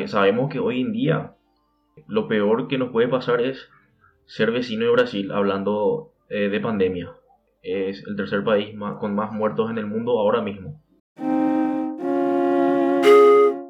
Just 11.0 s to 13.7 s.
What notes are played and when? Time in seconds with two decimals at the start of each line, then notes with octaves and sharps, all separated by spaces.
11.20 C4 D#4
12.01 C#4 F4
13.04 G#4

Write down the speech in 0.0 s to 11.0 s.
que sabemos que hoy en día lo peor que nos puede pasar es ser vecino de Brasil, hablando eh, de pandemia. Es el tercer país más- con más muertos en el mundo ahora mismo,